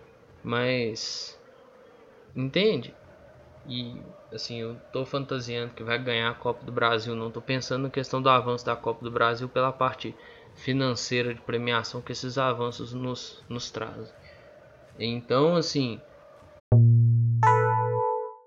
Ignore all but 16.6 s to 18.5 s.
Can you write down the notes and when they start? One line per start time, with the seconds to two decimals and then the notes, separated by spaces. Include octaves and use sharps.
16.72 A#2
17.43 A4 B4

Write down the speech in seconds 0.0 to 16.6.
Mas entende? E assim, eu tô fantasiando que vai ganhar a Copa do Brasil, não tô pensando na questão do avanço da Copa do Brasil pela parte financeira de premiação que esses avanços nos, nos trazem. Então, assim,